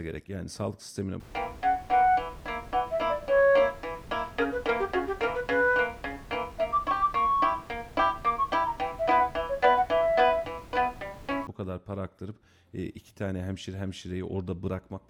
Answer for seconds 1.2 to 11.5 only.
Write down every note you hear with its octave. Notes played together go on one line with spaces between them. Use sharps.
E3 A#3 G5
C#3 F#5
E3 A#3 F#5
E3
A#3 E4
E3 F#5
E5
A#3 E4
D5
E3 C#5
A#3 E4
E3
A#3 E4
C#3 A#4
B4
E3 A#3 A#4
G4
C#3 F#4
G4
E3 A#3 A#4
B4
C#3 B4
E3 A#3
C#3
E3 A#3
A#3 E5
D6
E4 C#6
G4
D6
A#3 C#6
E4 G4
A#3
E4 G4
A#3 D6
C#6
E4 G4 B5
A#5
E3 G5
E5
B3 E4 B4
F#5
E3 E5
C#5
B3 E4 B4 D5
F#5
E3 E5
B3 E4 B4
E3
B3 E4 B4
G3
C#4 E4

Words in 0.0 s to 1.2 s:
gerek. Yani sağlık sistemine